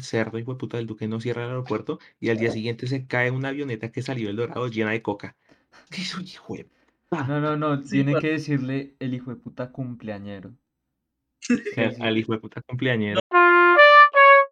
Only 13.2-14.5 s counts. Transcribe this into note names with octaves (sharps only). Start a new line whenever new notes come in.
F4
D5
C#5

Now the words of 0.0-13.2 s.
cerdo hijo de puta del Duque no cierra el aeropuerto y al día siguiente se cae una avioneta que salió del Dorado llena de coca. ¿Qué es un hijo de No, no, no, Sí, tiene que decirle el hijo de puta cumpleañero. al, al hijo de puta cumpleañero?